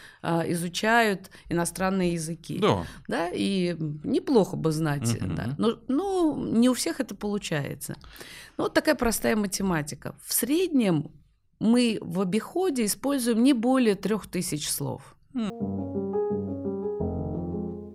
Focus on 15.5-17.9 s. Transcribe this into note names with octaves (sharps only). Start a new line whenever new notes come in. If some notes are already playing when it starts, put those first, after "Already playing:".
Already playing: A#3
G2
C#4
G3
G#4
G2
C#4
G3
G#4
F1
D#3
F2
G#3